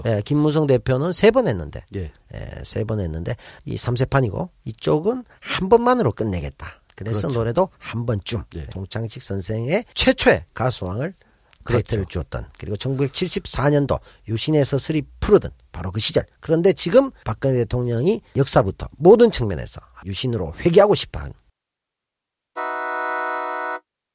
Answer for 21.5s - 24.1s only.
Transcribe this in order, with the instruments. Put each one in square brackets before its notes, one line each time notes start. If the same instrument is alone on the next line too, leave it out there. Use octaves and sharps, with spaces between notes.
[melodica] D#4 F#4 B4 E5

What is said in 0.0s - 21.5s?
예, 김무성 대표는 세 번 했는데, 예. 예, 세 번 했는데, 이 3세판이고, 이쪽은 한 번만으로 끝내겠다. 그래서 그렇죠. 노래도 한 번쯤, 예. 송창식 선생의 최초의 가수왕을 그렇죠. 타이틀을 주었던 그리고 1974년도 유신의 서슬이 푸르던 바로 그 시절 그런데 지금 박근혜 대통령이 역사부터 모든 측면에서 유신으로 회귀하고 싶어하는